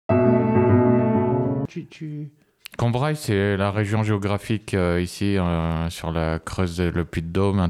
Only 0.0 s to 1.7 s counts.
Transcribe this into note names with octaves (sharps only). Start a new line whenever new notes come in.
B2 E5
A3
A3
B2
B2
A3
A3
B2
C#3
C#3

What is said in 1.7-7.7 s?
Tu, tu... Combrailles, c'est la région géographique euh, ici, euh, sur la Creuse et le Puy-de-Dôme, un